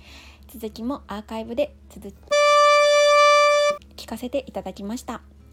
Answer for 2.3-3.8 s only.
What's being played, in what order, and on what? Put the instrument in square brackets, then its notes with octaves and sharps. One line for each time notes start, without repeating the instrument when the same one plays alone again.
[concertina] D5 D6